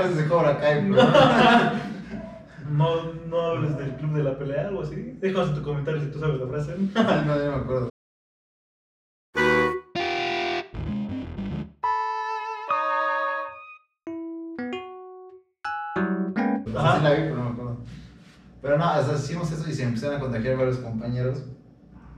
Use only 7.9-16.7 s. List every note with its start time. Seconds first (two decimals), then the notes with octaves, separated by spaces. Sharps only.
9.36 D#2 F#4 B4
9.96 F4 G4
10.74 A1 D#2
10.88 C3 G#3
11.09 G2 G#3 C4
11.23 E1
11.37 G#1 G3
11.51 D2 D3 F3 G#3
11.84 A4 B5
12.71 D#4 C#5 D#6
14.07 E4
14.59 B3
14.73 F#4
15.65 G#5 E6 F#6
15.96 F#3 G3 E4 F#4
16.36 G#3 A#3 B3 C#4 B4 G5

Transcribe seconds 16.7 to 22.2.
O sea, Ajá. sí la vi, pero no me acuerdo. Pero no, o sea, hicimos eso y se empezaron a contagiar varios compañeros.